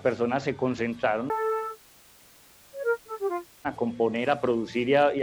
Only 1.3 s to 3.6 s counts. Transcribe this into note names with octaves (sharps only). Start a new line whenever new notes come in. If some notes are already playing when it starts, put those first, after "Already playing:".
Already playing: A4
C#5
A#4
A4
G4
F4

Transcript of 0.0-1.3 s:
personas se concentraron